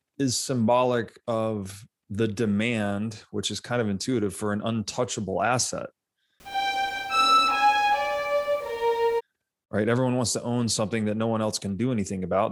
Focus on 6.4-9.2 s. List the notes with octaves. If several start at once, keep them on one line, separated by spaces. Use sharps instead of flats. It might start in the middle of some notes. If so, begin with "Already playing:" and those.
G5
E6
G#5
D5
A#4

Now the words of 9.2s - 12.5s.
right? Everyone wants to own something that no one else can do anything about.